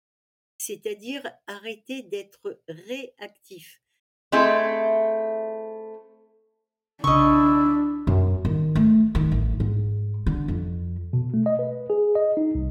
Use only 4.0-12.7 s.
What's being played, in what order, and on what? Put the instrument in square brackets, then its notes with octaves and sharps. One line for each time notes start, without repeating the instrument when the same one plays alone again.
[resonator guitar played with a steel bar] A3 C4 E4 G#4 D#5 E5
[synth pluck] B1 C#3 [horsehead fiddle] D4 [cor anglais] E4 [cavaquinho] D#5 C#6
[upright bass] F#2
D#3
A3
D#3
A1
G#2
D3
F2
[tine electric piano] B2
A3
D#5
B4
G#4
D#5
D#4
C2